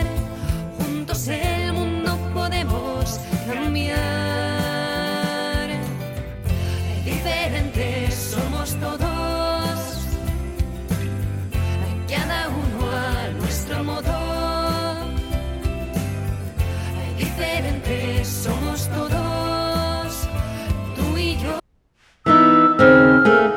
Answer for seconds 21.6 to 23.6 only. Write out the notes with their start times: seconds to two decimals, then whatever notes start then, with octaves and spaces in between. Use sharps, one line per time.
22.26 E3 B3 D#4 E6
22.79 D#2 C#3 C4 F6
23.25 A3 A#3 G#4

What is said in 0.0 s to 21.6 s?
juntos el mundo podemos cambiar.